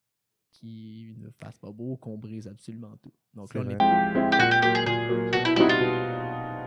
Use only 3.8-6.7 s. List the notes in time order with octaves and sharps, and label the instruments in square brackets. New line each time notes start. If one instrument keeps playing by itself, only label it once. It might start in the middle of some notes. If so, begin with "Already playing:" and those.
Already playing: [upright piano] F3 G#3 C4 E4 [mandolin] G4
[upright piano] F3
G#3 C4 E4
[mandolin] G4
[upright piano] A#2 [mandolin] F#4
[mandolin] G4
[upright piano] F#3 A#3 [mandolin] G4
[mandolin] G#4
[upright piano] A#2 [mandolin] G#4
[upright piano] F#3 A#3
[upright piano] B2 [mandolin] F#4
[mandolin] E4
[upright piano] G3 C4 D#4 F#4 [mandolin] E4
[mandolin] F4
[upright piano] B2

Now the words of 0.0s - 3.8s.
qu'il ne fasse pas beau, qu'on brise absolument tout. Donc là, on vrai.